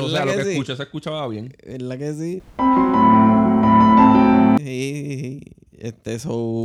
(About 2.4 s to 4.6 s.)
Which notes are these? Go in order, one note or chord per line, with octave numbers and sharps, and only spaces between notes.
C4 B5
F#3 C6
A2 B5
A2
C4
F#3
A2 B5
A2 B5
C4 A5
F#3 G5
A2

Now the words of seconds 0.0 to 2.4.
O ¿Verdad sea, lo que que sí? escuché se escuchaba bien. ¿Verdad que sí?